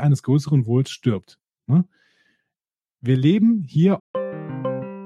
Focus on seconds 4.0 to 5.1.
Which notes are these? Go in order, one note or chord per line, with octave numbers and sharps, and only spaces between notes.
G3 C5
D#3
C3
G3 C5
G3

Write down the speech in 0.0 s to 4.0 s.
eines größeren Wohls stirbt. Ne? Wir leben hier